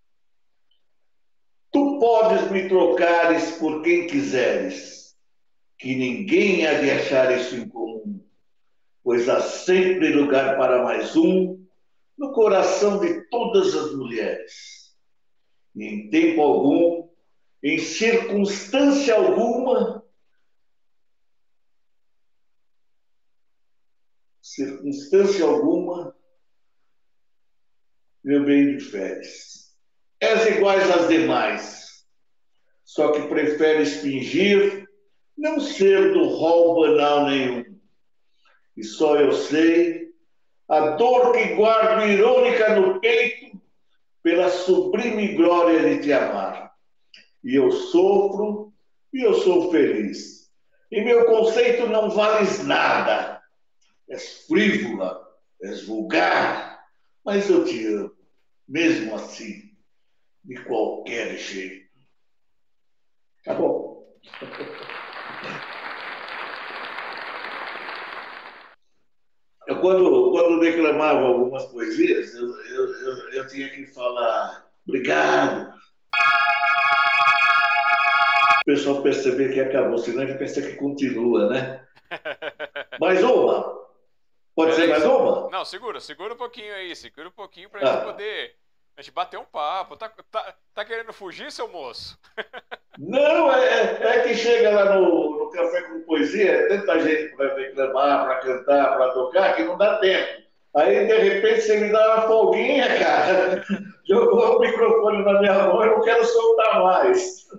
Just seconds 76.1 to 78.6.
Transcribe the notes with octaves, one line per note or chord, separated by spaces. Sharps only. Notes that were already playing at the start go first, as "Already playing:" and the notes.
F5 G#5 C#6 D#6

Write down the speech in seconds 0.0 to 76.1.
Tu podes me trocares por quem quiseres, que ninguém há de achar isso em comum, pois há sempre lugar para mais um no coração de todas as mulheres. E em tempo algum, em circunstância alguma, circunstância alguma, meu bem de férias. És iguais às demais, só que preferes fingir não ser do rol banal nenhum. E só eu sei a dor que guardo irônica no peito pela sublime glória de te amar. E eu sofro e eu sou feliz. E meu conceito não vales nada és frívola, és vulgar, mas eu te amo, mesmo assim, de qualquer jeito. Acabou. Eu, quando, quando declamava algumas poesias, eu, eu, eu, eu tinha que falar obrigado, o